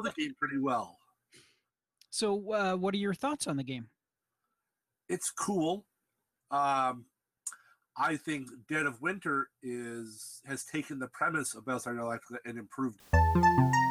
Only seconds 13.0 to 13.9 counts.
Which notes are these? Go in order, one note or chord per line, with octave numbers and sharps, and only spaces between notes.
E2 A5
F3
A5
C3
A#5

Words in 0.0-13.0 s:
the game pretty well. so uh, what are your thoughts on the game? It's cool. Um, I think Dead of Winter is has taken the premise of Battlestar Galactica and improved